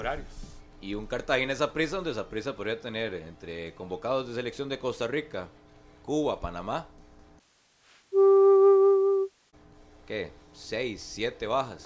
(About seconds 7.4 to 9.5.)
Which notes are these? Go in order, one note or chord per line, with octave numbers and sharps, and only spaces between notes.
G4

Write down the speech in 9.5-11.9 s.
¿qué? 6, 7 bajas.